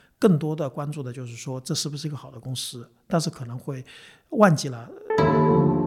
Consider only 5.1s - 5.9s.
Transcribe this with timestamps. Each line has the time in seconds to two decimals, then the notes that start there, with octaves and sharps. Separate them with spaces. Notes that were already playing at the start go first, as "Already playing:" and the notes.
Already playing: A4
5.18 D#2 E4
5.46 D3 F3 A3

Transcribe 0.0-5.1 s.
更多的关注的就是说这是不是一个好的公司，但是可能会忘记了